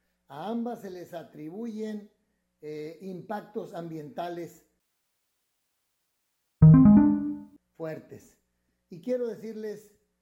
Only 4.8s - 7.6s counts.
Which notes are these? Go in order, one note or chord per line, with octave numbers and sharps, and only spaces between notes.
D#3
C4
G#3
D4